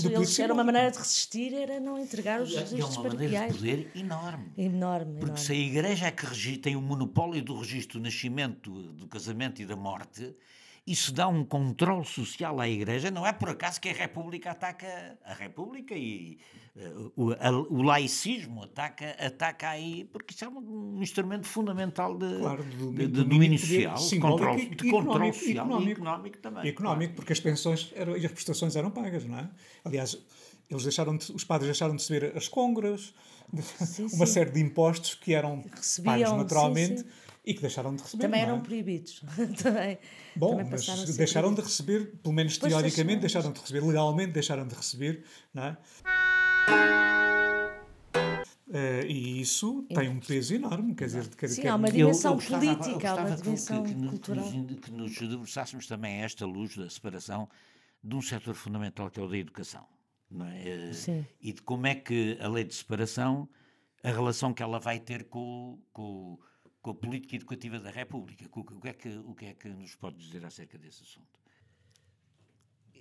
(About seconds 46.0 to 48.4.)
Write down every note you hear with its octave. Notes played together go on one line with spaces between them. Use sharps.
F#4
G#3 D#4 G#4
E2 G4 B4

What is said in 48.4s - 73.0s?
Uh, e isso tem um peso enorme, quer dizer, quer, Sim, há uma dimensão eu, eu política, há uma dimensão que, cultural. Que, que, nos, que nos debruçássemos também a esta luz da separação de um setor fundamental que é o da educação. É? Sim. E de como é que a lei de separação, a relação que ela vai ter com, com, com a política educativa da República. O, o, que é que, o que é que nos pode dizer acerca desse assunto?